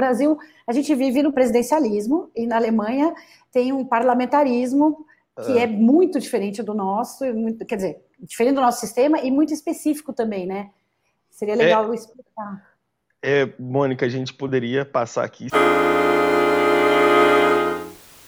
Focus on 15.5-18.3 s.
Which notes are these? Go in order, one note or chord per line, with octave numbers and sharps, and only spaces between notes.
F2 D4 D#4 F4 G#4